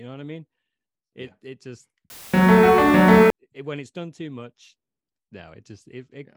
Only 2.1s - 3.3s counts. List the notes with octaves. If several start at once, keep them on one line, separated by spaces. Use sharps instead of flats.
F#3
A3
F#4
D4
F#3
A3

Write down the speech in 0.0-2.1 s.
You know what I mean? It it just